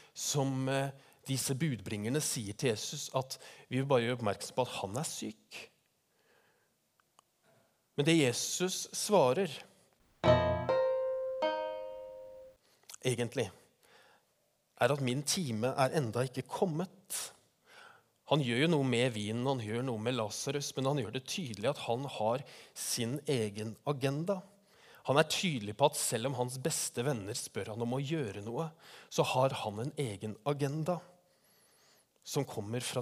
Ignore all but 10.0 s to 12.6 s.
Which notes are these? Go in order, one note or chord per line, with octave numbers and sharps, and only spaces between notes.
F2 B2 F3 E4 D#5
A#4 C5
D#4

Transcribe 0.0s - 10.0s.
som eh, disse budbringerne sier til Jesus at vi vil bare gjøre oppmerksom på at han er syk. Men det Jesus svarer,